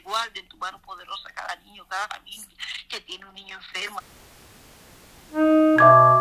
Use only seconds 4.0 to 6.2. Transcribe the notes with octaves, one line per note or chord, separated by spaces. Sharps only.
D#4
B2 E5 D6 G#6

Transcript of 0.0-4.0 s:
Guarde en tu mano poderosa cada niño, cada familia que tiene un niño enfermo.